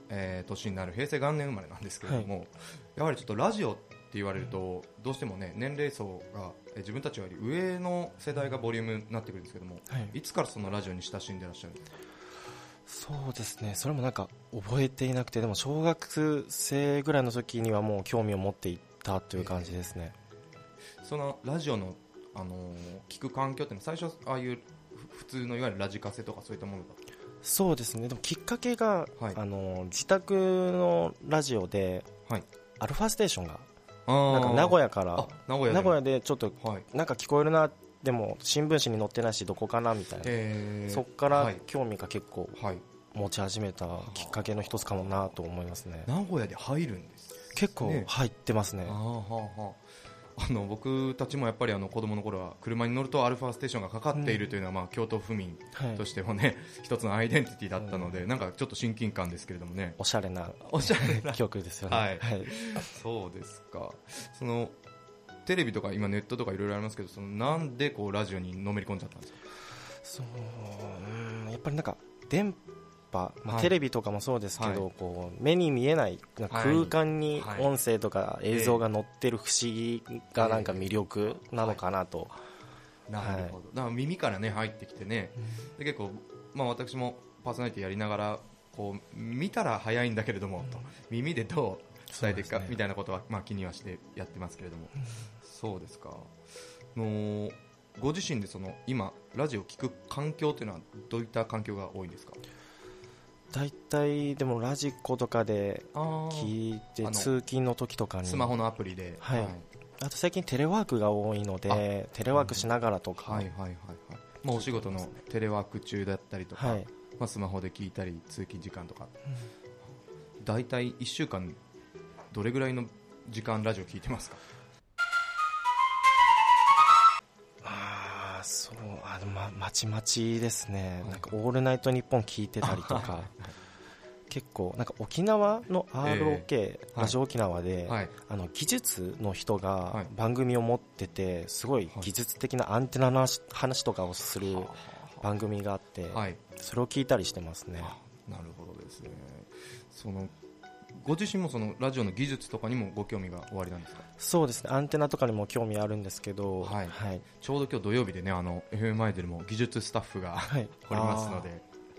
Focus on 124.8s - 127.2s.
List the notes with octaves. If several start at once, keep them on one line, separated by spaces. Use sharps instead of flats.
F6
F6
D#6
B5
C6
C6
B5
A#5
A5
B5
A#5
C#6
D#6
E6